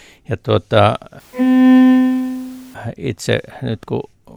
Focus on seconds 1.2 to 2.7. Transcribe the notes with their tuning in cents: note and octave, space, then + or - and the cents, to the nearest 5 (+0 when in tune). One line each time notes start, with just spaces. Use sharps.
C4 -35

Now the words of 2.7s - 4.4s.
itse nyt kun